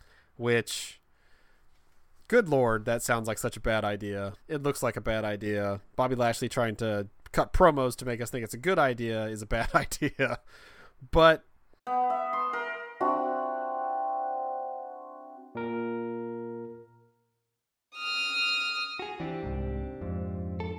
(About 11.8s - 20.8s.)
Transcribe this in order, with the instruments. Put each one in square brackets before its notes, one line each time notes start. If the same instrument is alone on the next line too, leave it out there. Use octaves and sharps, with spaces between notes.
[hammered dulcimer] B3
E5
C6
A#4
[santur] C4 D4 F#4 E5
[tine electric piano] A#2 A#4
[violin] D#6 F6
[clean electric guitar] F#4 G#4
[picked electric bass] E3 [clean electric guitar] C4 D4 G4
[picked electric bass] C2 G#2
F2 G#2
[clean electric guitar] A4